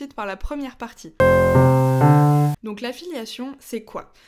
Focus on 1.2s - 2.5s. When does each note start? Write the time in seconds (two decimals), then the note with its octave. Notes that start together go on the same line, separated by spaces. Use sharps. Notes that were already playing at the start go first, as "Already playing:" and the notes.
Already playing: F1 C5
1.55 C3
2.01 D3